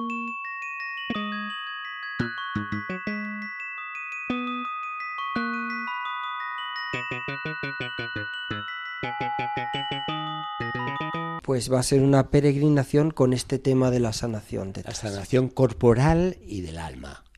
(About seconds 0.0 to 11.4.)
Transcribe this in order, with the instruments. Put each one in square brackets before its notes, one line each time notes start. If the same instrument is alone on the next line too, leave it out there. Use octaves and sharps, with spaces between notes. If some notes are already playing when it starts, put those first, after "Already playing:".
Already playing: [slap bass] A#3 [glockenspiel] C#6
[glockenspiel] E7
E7
A#6
D#7
A#6
F#7
[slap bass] A#3
[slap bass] G#3 [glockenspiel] D#6
[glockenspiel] G#6
F#7
G#6
B6
G#6
[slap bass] A#2 [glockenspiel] F#6
[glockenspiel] C#6
[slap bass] G#2 [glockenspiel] C#6
[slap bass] G#2 [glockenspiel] B6
[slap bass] F#3 [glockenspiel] E7
[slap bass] G#3 [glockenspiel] B6
[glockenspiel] B6
B6
E7
D#6
D#7
D#7
[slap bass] B3 [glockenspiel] D#6
[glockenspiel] D#6
D#6
D#7
B6
C#6
[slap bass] A#3 [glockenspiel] F#6
[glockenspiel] D#7
B6
B5
D#6
D#6
A#6
F#7
A#6
[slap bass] B2 [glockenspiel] E7
[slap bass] B2 [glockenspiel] E7
[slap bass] C#3 [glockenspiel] F#6
[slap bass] D#3 [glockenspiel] F#6
[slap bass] C#3 [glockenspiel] F#6
[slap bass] B2 [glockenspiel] F#7
[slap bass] A#2 [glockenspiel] F#6
[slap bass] G#2 [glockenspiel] F#6
[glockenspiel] F#7
[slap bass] G#2 [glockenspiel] E6
[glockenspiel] B6
B6
[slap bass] B2 [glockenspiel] G#5
[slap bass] B2 [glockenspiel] G#5
[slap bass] B2 [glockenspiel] G#5
[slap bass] B2 [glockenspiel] A#6
[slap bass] C#3 [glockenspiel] F#7
[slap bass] C#3 [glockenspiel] F#7
[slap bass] D#3 [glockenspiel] D#6
[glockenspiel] D#6
D#6
[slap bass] A#2 [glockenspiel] A#6
[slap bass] B2 [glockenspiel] B5
[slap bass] C#3
[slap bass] D#3 [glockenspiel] D#6
[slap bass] E3 [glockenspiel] D#6